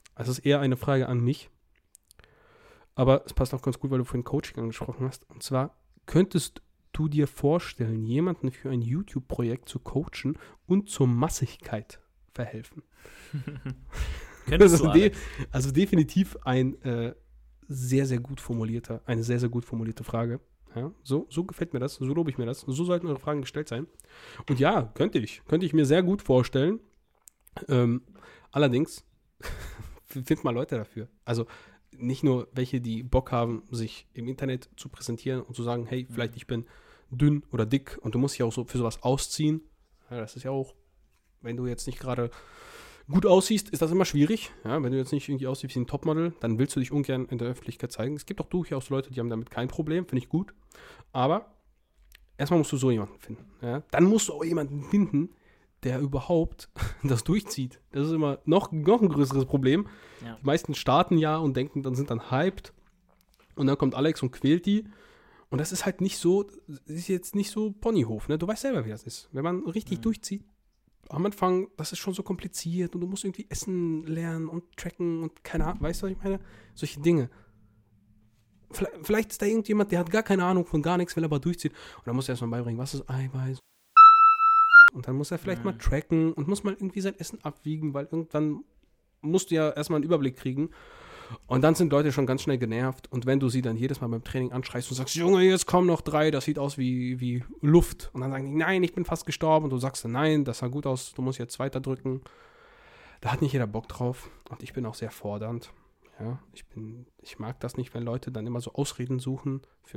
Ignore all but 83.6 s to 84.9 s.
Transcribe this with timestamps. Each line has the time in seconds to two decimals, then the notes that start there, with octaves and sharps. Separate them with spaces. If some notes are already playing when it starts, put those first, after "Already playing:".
83.97 E6
84.69 F6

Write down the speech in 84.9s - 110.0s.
Und dann muss er vielleicht Mhm. mal tracken und muss mal irgendwie sein Essen abwiegen, weil irgendwann musst du ja erstmal einen Überblick kriegen. Und dann sind Leute schon ganz schnell genervt. Und wenn du sie dann jedes Mal beim Training anschreist und sagst, Junge, jetzt kommen noch drei, das sieht aus wie, wie Luft. Und dann sagen die, nein, ich bin fast gestorben. Und du sagst, nein, das sah gut aus, du musst jetzt weiter drücken. Da hat nicht jeder Bock drauf. Und ich bin auch sehr fordernd. Ja, ich bin, ich mag das nicht, wenn Leute dann immer so Ausreden suchen für